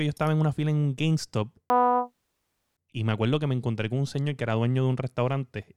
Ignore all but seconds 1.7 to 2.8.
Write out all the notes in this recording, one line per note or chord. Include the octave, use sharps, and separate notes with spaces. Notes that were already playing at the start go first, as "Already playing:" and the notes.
Already playing: B3